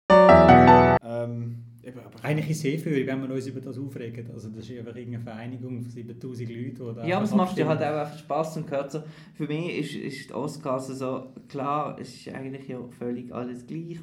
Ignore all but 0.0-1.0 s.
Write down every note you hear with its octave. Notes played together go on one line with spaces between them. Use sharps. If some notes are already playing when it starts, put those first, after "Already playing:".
F#3 D5
E2 E5
B2 F#5
B3 A5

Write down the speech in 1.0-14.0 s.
Ähm, eben, aber Eigentlich ist es sehr viel, wenn wir uns über das aufregen. Also das ist einfach irgendeine Vereinigung von 7000 Leuten. Die da Ja, aber es macht ja halt auch einfach Spaß und gehört so. Für mich ist, ist die Oscars so, klar, es ist eigentlich ja völlig alles gleich